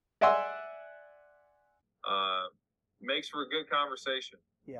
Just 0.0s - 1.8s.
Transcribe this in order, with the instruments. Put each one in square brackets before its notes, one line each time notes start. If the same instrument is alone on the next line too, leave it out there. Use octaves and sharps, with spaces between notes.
[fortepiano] D5 E5 F#5 G#5 C6 E6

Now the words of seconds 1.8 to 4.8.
uh, makes for a good conversation. Yeah.